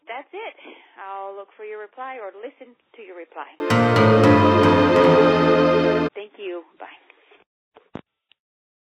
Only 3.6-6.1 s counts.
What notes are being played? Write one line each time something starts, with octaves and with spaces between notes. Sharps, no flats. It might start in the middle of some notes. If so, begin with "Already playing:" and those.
Already playing: D4 F4 A4 C5 D#5
A#2
A2
G2
F2
F2
E2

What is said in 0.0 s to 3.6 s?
that's it. I'll look for your reply or listen to your reply.